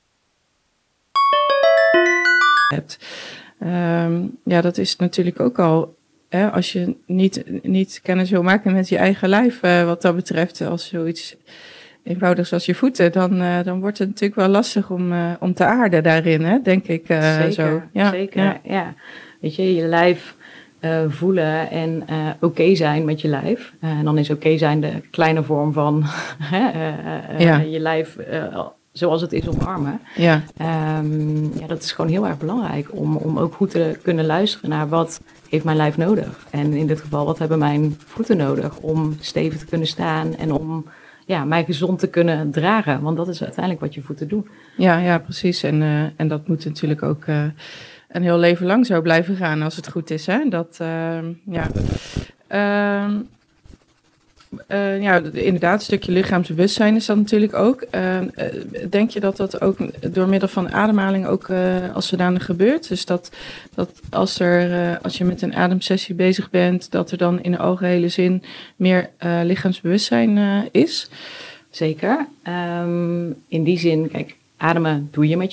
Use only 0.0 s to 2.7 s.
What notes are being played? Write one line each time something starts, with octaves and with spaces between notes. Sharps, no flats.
C#6
D5
C#5
E5
A6
F4
B6
F#6
D6
G#6